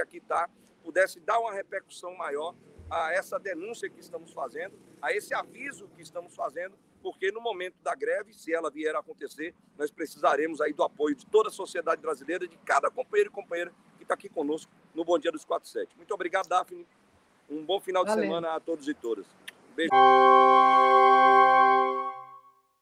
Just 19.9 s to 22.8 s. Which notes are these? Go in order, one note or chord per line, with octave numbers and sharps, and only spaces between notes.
C3 G5 C6 C#6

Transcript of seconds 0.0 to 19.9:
aqui está pudesse dar uma repercussão maior a essa denúncia que estamos fazendo, a esse aviso que estamos fazendo porque no momento da greve, se ela vier a acontecer, nós precisaremos aí do apoio de toda a sociedade brasileira, de cada companheiro e companheira que está aqui conosco no Bom Dia dos 47. Muito obrigado, Daphne. Um bom final Valeu. de semana a todos e todas. Um beijo